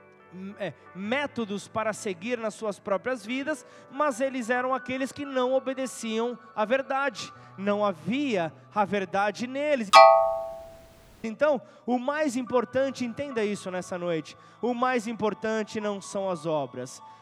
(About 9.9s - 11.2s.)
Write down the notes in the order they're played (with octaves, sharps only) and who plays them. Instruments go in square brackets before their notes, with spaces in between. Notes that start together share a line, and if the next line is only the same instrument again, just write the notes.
[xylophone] E5 G5 A5 C#6 D#6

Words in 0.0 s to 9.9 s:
é, métodos para seguir nas suas próprias vidas, mas eles eram aqueles que não obedeciam à verdade, não havia a verdade neles.